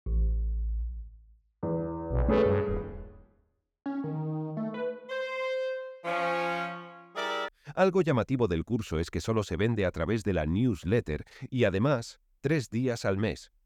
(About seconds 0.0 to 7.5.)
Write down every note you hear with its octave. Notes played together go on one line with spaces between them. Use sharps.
A1
E2
B1
A3 C#4 G#4 B4
G2
D#1
C#4
D#3
A3
B4
C5
F3 C#4
G3 E4 G#4 A#4 D5 E5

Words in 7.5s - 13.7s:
Algo llamativo del curso es que solo se vende a través de la newsletter y además tres días al mes.